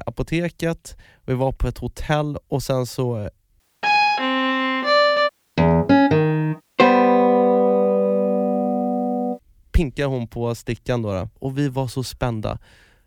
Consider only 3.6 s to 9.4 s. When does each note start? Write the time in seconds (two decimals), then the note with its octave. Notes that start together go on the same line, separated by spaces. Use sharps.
3.84 G#5
4.20 C4
4.85 D5
5.58 E2
5.89 C#4
6.11 D#3
6.80 G3 B3 C5